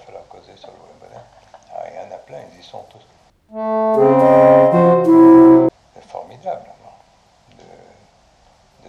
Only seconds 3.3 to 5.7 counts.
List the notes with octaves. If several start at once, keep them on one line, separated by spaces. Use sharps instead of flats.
A3
C#3 C4 G#4
D#5
F3 F#4 C5
C3 F#3 E4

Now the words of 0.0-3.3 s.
falloir causer sur le bonheur. Ah, il y en a plein, ils y sont tous.